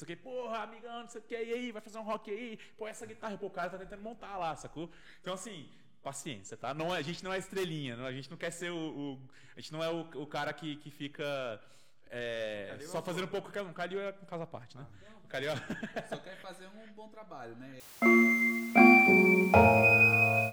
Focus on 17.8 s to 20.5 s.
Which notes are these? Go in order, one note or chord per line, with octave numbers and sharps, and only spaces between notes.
A#3 F4 C7
A3 B3 F4 D7
F#3 G#3
A2 A#4 F5 G#5 A#5 D#7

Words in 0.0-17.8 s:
o que, porra, amigão, não sei o que, e aí, vai fazer um rock aí, pô, essa guitarra, pô, o cara tá tentando montar lá, sacou? Então, assim, paciência, tá? Não, é- a gente não é estrelinha, a gente não quer ser o. o- a gente não é o, o cara que, que fica. É, só é fazendo um pouco. Um Calil é um caso à parte, né? O Calil Só quer fazer um bom trabalho, né?